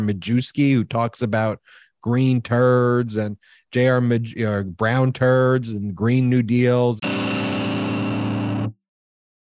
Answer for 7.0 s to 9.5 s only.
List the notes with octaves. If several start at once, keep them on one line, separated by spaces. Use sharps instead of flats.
A2 G3 C4 D4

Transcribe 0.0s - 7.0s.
Majewski, who talks about green turds and J.R. Maj- uh, brown turds and green new deals.